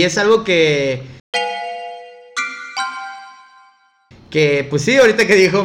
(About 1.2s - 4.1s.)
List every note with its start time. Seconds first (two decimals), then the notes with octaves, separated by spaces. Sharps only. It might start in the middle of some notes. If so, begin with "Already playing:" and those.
1.34 B4 F5 G#5 B6 C#7 F7
2.37 D6 F6 F#6 B6 C7 D7
2.77 G5 C6 F6 G6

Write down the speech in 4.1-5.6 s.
que pues sí, ahorita que dijo,